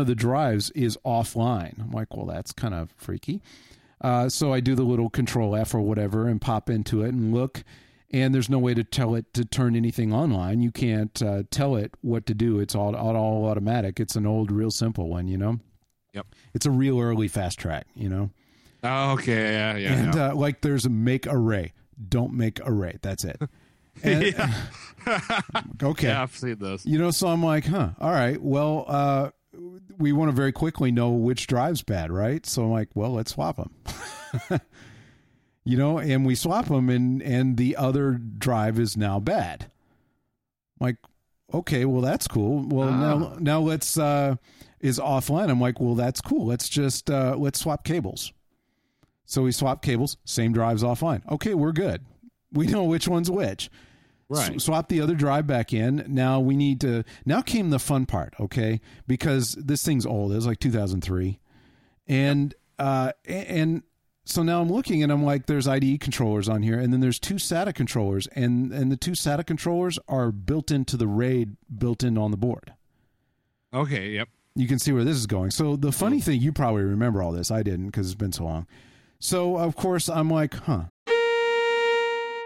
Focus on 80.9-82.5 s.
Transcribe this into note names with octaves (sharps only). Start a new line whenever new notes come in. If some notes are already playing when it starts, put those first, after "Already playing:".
A#4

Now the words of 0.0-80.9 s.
of the drives is offline. I'm like, well, that's kind of freaky. Uh, so I do the little control F or whatever and pop into it and look, and there's no way to tell it to turn anything online. You can't uh, tell it what to do. It's all, all, all automatic. It's an old, real simple one, you know? Yep. It's a real early FastTrak, you know? Oh, okay. Yeah, yeah. And. Uh, like there's a make array. Don't make array. That's it. And, yeah. okay. Yeah, I've seen those. You know, so I'm like, huh, all right, well, uh, we want to very quickly know which drive's bad, right? So I'm like, well, let's swap them. you know, and we swap them, and and the other drive is now bad. I'm like, okay, well, that's cool. Well, ah. now now let's uh, is offline. I'm like, well, that's cool. Let's just uh, let's swap cables. So we swap cables, same drive's offline. Okay, we're good. We know which one's which. Right. swap the other drive back in. Now we need to. Now came the fun part, okay? Because this thing's old. It was like 2003, and uh, and so now I'm looking and I'm like, there's IDE controllers on here, and then there's two SATA controllers, and and the two SATA controllers are built into the RAID, built in on the board. Okay. Yep. You can see where this is going. So the funny thing, you probably remember all this. I didn't because it's been so long. So of course I'm like, huh.